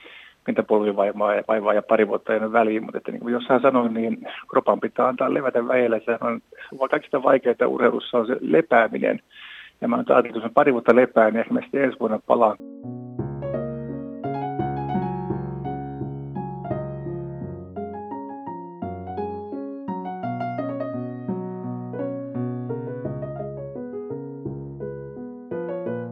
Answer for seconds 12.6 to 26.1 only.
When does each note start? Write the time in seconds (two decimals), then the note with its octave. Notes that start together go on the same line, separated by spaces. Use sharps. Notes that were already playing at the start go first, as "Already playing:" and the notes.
Already playing: A#3 C#4
12.83 B2
13.19 C#2
13.42 C#5
13.54 A#3 D#5
13.89 C#4
14.24 C#3 F5
14.34 G#5
14.41 F#5
14.59 C#2 F#5
14.77 G#5
14.89 F#5
14.94 F#3
15.02 G#5
15.30 C#2
15.65 C#3 F#5
16.01 C#2
16.35 F#3 G#5
16.64 F5
16.70 C#2 D#5
17.06 F3
17.41 F#2
17.76 G#3 F5
17.93 G#5
18.11 C#4 A#5
18.29 G#5
18.46 F3 A#5
18.82 F#2 F5
19.07 F#5
19.17 G#3 G#5
19.52 C#4
19.88 F#3 A#5
20.05 F#5
20.23 B2 F5
20.40 F5
20.58 C#4 D#5
20.69 C#5
20.80 D#5
20.93 B2
21.28 F#3
21.63 B2
21.93 B4
21.99 C#4 C#5
22.34 B2
22.69 C#3 A#4
22.87 B4
23.05 C#2 D#5
23.22 D#5
23.36 F5
23.39 G#3 D#5
23.57 C#5
23.75 B3 B4
23.93 G#4
24.10 C#3 A#4
24.45 C#2
24.80 G#3 B4
25.16 B3
25.51 F3 B4
25.69 C#5
25.86 A#2 B4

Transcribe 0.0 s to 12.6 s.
mitä polvivaivaa ja pari vuotta ennen väliin, mutta että niin kuin jossain sanoin, niin kropan pitää antaa levätä väellä. Se on kaikista vaikeaa urheilussa on se lepääminen. Ja mä ajattelin, että jos pari vuotta lepää, niin ehkä mä sitten ensi vuonna palaan